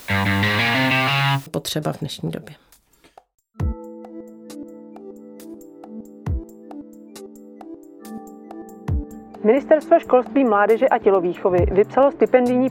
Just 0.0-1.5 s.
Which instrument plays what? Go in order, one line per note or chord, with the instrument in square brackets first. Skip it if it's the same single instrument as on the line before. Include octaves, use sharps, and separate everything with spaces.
[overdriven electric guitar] G2
G2
G#2
A#2
C3
C3
C#3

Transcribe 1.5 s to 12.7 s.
potřeba v dnešní době. Ministerstvo školství, mládeže a tělovýchovy vypsalo stipendijní